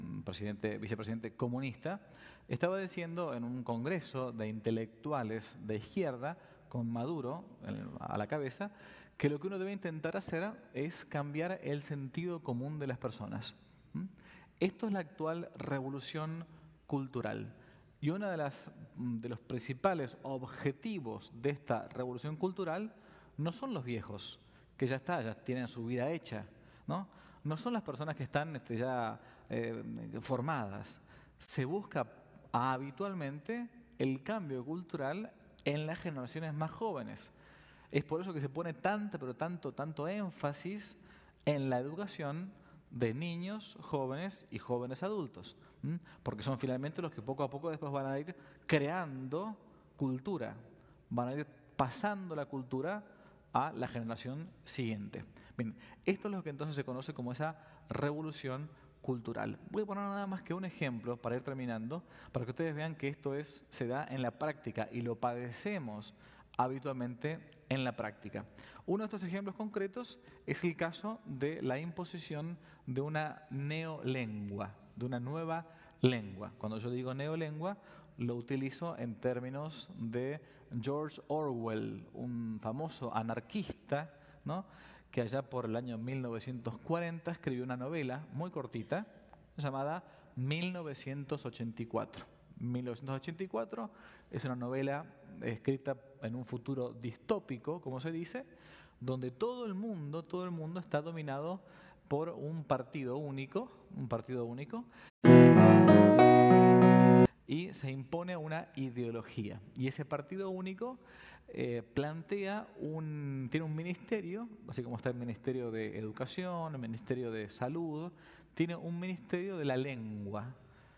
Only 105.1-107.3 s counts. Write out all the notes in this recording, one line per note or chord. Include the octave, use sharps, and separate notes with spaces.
B2 E3
A2 F#3
G#2 D#4
B2 F#4
F#3
F#3